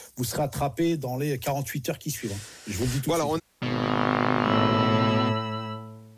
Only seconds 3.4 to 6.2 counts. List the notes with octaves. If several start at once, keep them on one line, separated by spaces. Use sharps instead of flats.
G#1 B2
A2 B5 E6